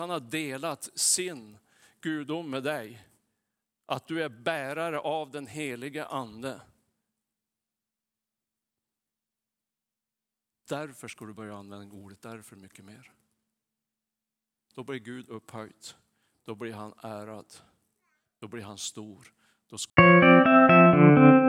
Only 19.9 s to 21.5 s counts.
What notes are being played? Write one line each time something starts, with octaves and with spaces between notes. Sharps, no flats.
F3 C#5
C4 D5
C4 E5
F3 E5
D3
C4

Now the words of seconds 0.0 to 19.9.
han har delat sin gudom med dig. Att du är bärare av den heliga ande. Därför ska du börja använda ordet därför mycket mer. Då blir Gud upphöjt. Då blir han ärad. Då blir han stor. Då